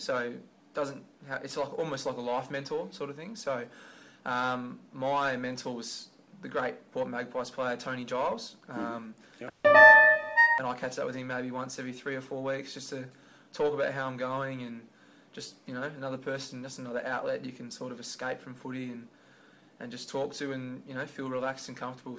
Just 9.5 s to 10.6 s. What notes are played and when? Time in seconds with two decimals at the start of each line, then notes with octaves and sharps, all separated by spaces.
9.65 D5
9.74 D#5 A5
10.37 A#5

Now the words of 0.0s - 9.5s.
So doesn't ha- it's like almost like a life mentor sort of thing. So um, my mentor was the great Port Magpies player Tony Giles, um, Yep.